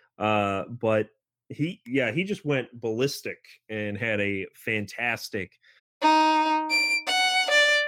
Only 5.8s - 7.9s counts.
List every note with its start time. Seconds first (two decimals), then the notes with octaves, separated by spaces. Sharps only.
6.01 D#4
6.70 D7
7.07 F#5
7.50 D5